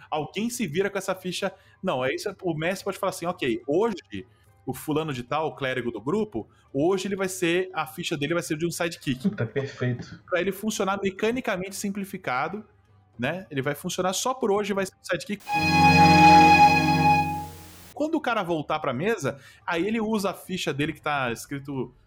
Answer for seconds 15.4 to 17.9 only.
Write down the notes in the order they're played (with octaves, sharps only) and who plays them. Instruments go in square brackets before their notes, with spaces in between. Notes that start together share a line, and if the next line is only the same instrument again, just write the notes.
[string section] F2 D#3 G#5